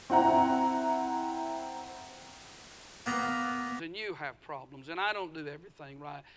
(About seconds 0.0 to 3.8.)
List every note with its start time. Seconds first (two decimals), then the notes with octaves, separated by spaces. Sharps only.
0.10 C4 E4 F#5 A#5
3.06 A#3 B3 A#5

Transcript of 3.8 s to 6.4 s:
And you have problems. And I don't do everything right.